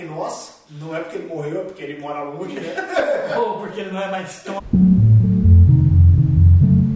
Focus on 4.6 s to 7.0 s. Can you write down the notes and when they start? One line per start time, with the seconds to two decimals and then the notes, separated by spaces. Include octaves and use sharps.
4.73 F#3 A3
4.97 A2
5.20 F#3 A3
5.44 F2
5.67 C3 D#3
5.90 F2
6.14 C3 D#3
6.36 F2
6.61 C#3 F#3 A3